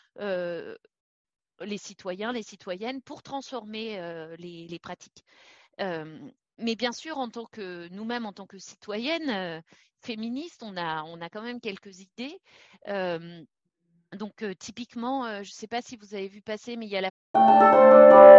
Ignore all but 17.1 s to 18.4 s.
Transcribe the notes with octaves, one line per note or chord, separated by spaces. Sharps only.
A3 G5
A5
D4
A4
A3 C5
D4
G3 D5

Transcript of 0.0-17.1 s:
euh, les citoyens, les citoyennes, pour transformer les, pratiques mais bien sûr, en tant que nous-mêmes, en tant que citoyennes euh, féministes, on a, on a quand même quelques idées. Euh, donc, euh, typiquement, je ne sais pas si vous avez vu passer, mais il y a la